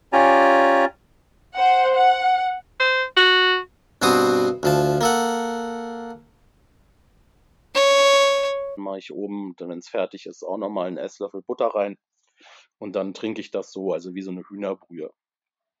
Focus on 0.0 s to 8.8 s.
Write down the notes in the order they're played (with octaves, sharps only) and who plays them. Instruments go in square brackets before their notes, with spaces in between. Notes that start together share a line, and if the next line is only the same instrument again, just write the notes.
[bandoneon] C#4 F4 G4 D5 G#5 A#5
[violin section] C5 F#5
F#5
[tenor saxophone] C5
F#4
[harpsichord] G2 B2 C4 F#4 C5 D#6
D2 F3 A5
A#3 A4 F#5
[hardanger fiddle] C#5